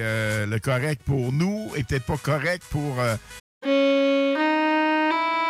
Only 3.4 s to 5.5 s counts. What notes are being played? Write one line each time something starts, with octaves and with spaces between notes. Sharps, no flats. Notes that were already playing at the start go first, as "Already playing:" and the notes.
C#4
D#4
E4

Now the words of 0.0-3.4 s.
euh, le correct pour nous est peut-être pas correct pour euh,